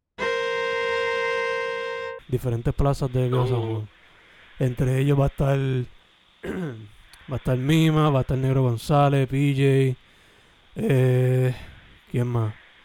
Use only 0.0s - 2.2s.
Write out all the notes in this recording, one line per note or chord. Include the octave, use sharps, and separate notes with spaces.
A#4 C5